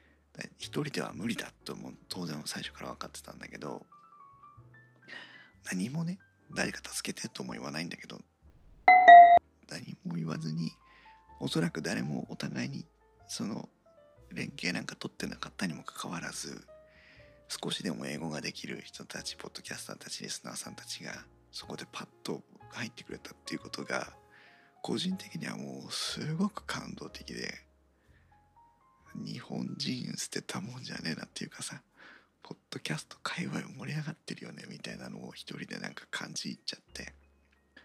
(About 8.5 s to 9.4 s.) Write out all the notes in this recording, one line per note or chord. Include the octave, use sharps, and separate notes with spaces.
F#5
F5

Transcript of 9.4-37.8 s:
何も言わずにおそらく誰もお互いにその連携なんか取ってなかったにもかかわらず少しでも英語ができる人たちポッドキャスターたちリスナーさんたちがそこでパッと入ってくれたっていうことが個人的にはもうすごく感動的で日本人捨てたもんじゃねえなっていうかさポッドキャスト界隈盛り上がってるよねみたいなのを一人でなんか感じちゃって。